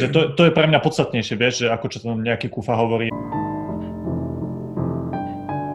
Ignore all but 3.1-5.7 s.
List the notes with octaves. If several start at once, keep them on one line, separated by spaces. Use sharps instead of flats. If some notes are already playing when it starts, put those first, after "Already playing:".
Already playing: A#1 G#2 D#3 B5 C6
G#2 D#3 A5
F1
F2 C3 E3
F1
F2 C3 E3
G1 G5
D3 G#5